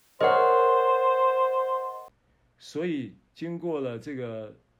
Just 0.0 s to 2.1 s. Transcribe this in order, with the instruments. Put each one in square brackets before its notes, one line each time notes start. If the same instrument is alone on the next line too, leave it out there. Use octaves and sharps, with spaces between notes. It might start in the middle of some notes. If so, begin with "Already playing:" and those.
[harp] A#4 C#5 [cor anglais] C5 [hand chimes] D#5 F#5